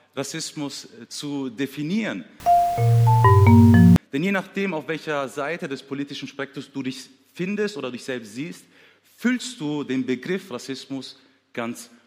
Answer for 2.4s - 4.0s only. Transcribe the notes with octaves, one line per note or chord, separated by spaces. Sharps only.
F5
A#2
A5
G2
A#3
F3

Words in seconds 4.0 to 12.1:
Denn je nachdem, auf welcher Seite des politischen Spektrums du dich findest oder dich selbst siehst, füllst du den Begriff Rassismus ganz